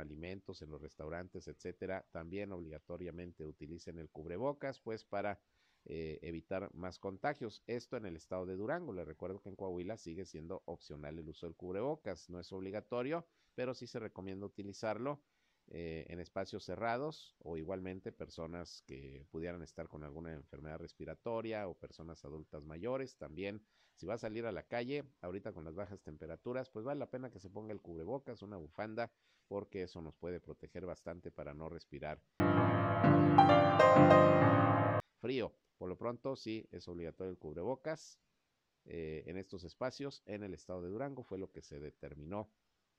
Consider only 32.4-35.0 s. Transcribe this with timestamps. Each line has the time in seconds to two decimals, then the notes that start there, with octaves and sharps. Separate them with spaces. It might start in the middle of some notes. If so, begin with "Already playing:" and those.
Already playing: A1 G2 D3 F3 D#5
32.57 A1
33.03 G2 D3 F3
33.38 G5
33.49 A1 D5 F5
33.79 C5 D#5
33.95 G2 D3 F3
34.10 C5 D#5
34.41 A1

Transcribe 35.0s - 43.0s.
frío. Por lo pronto, sí, es obligatorio el cubrebocas eh, en estos espacios en el estado de Durango, fue lo que se determinó